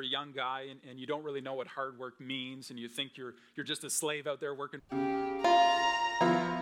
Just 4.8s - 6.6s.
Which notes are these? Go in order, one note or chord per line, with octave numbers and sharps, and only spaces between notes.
C#3 G4
F4 A#5
F3 B3 E4 F4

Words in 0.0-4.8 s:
a young guy and, and you don't really know what hard work means, and you think you're, you're just a slave out there working